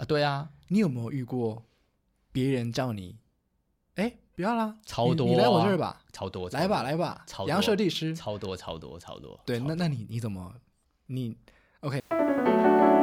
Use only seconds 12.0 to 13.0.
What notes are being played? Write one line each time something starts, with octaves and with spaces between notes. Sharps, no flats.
E4
D4
C#4
B3
F#3 A3
D4 F#4
D4
C#4 E4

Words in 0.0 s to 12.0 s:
对啊，你有没有遇过别人叫你，哎，不要啦，超多，你来我这儿吧，超多，来吧来吧，超杨设计师，超多超多超多。对，那那你你怎么，你 OK？